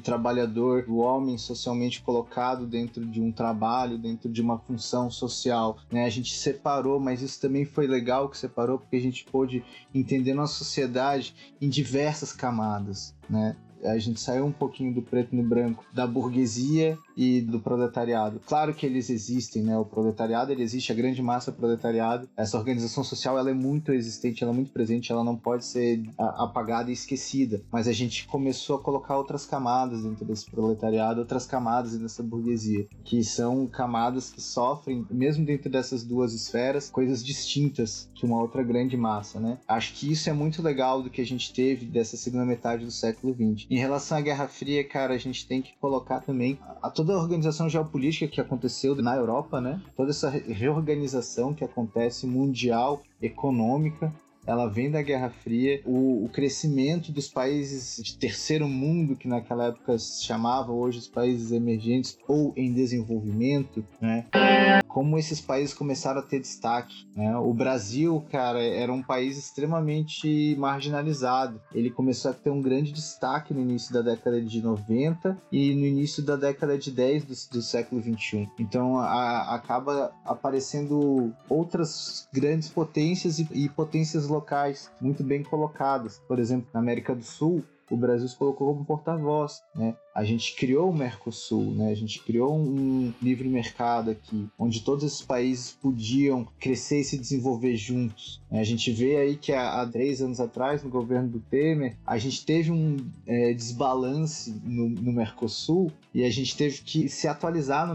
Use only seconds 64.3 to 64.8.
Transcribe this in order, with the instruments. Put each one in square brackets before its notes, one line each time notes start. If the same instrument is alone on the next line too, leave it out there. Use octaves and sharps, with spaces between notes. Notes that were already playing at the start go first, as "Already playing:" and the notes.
[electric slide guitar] G3 [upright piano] G#3 C4 G4 C5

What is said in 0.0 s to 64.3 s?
trabalhador, do homem socialmente colocado dentro de um trabalho, dentro de uma função social. Né? A gente separou, mas isso também foi legal que separou, porque a gente pôde entender nossa sociedade em diversas camadas. Né? a gente saiu um pouquinho do preto no branco, da burguesia e do proletariado. Claro que eles existem, né? O proletariado, ele existe, a grande massa proletariado. Essa organização social, ela é muito existente, ela é muito presente, ela não pode ser apagada e esquecida. Mas a gente começou a colocar outras camadas dentro desse proletariado, outras camadas dessa burguesia, que são camadas que sofrem, mesmo dentro dessas duas esferas, coisas distintas de uma outra grande massa, né? Acho que isso é muito legal do que a gente teve dessa segunda metade do século XX. Em relação à Guerra Fria, cara, a gente tem que colocar também a toda a organização geopolítica que aconteceu na Europa, né? Toda essa reorganização que acontece mundial, econômica, ela vem da Guerra Fria, o, o, crescimento dos países de terceiro mundo, que naquela época se chamava hoje os países emergentes ou em desenvolvimento, né?